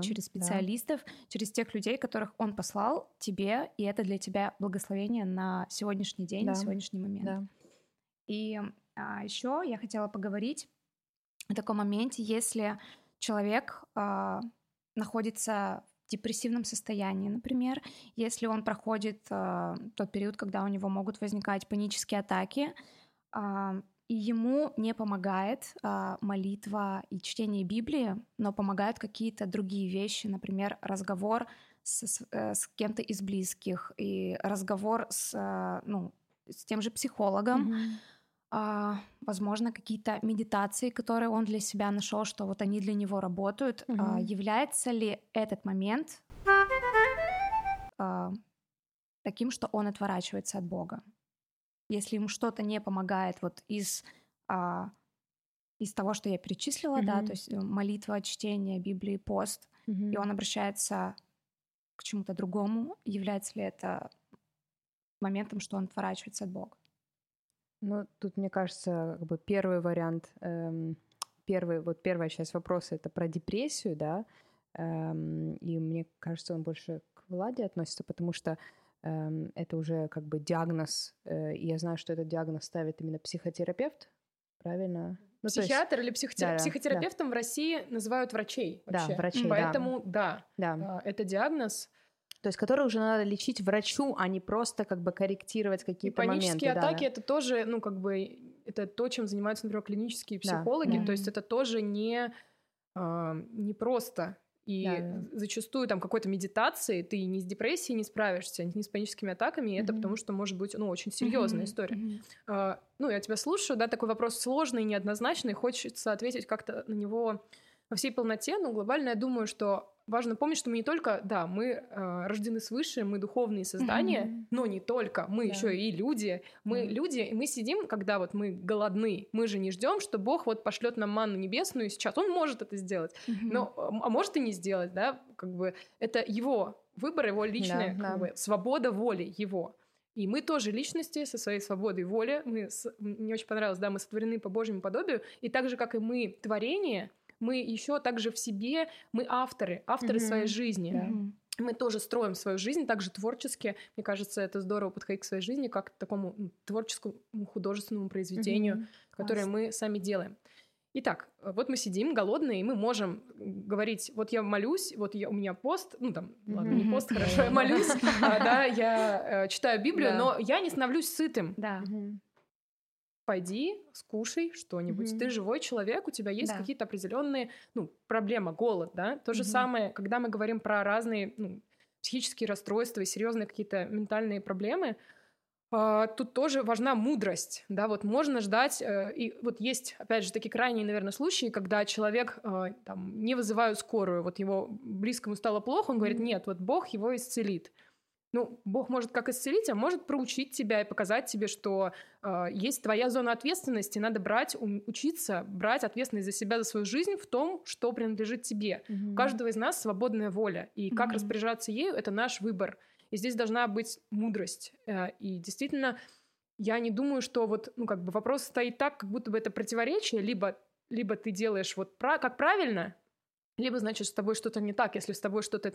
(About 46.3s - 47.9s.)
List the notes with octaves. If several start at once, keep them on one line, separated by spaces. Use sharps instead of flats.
G4
C5
B4
A4
C5
E5
F#5
G5
A5
G5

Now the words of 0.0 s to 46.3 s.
да, через специалистов, да. через тех людей, которых Он послал тебе, и это для тебя благословение на сегодняшний день, да. на сегодняшний момент. Да. И а, еще я хотела поговорить о таком моменте, если человек а, находится в депрессивном состоянии, например, если он проходит а, тот период, когда у него могут возникать панические атаки, а, и ему не помогает а, молитва и чтение Библии, но помогают какие-то другие вещи, например, разговор с, с, э, кем-то из близких и разговор с, а, ну, с тем же психологом. Mm-hmm. А, возможно, какие-то медитации, которые он для себя нашел, что вот они для него работают. Mm-hmm. Является ли этот момент